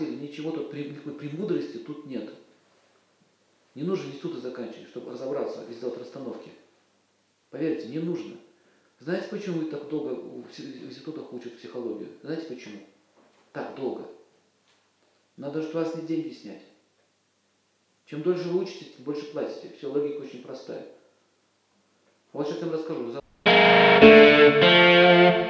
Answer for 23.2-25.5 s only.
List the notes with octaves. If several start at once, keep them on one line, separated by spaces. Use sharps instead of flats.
G#3 A#3
D3 A3
F3